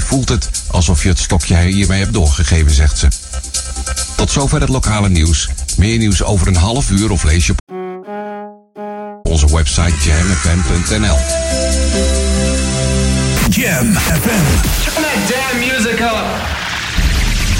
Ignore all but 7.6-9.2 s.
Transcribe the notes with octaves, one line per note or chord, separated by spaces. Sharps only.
F#3
G#3
G#3